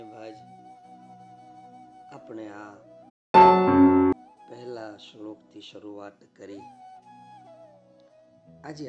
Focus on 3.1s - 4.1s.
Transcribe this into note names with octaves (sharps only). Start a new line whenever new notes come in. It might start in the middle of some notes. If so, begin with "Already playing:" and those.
F#3 A5
F#2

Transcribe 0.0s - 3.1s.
ભજ આપણે આ